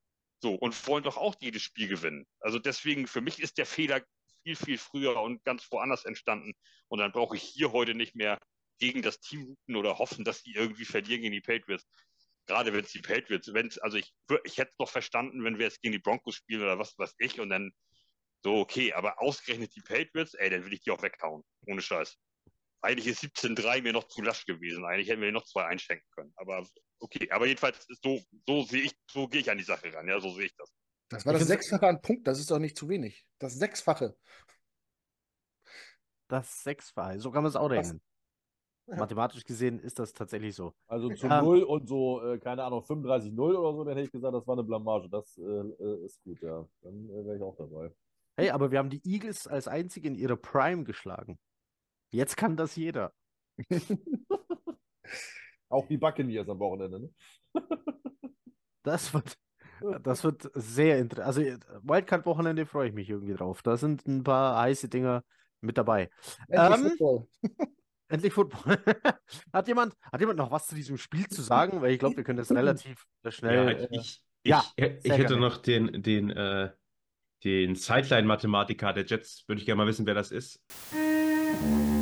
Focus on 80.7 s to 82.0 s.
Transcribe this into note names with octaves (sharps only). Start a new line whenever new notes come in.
D#4
D2